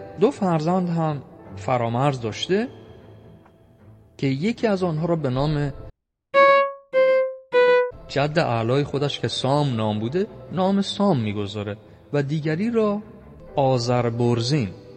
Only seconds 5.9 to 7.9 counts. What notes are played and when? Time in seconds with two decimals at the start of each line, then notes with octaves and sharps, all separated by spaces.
6.34 C#5
6.94 C5
7.53 B4